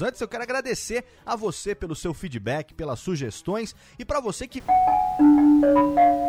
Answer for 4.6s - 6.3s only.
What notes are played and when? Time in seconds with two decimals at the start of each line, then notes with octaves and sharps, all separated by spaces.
4.68 F#5
4.87 G#5
5.19 D4
5.38 G5
5.63 C#5
5.76 B5
5.97 F5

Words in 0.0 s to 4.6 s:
Antes eu quero agradecer a você pelo seu feedback, pelas sugestões e para você que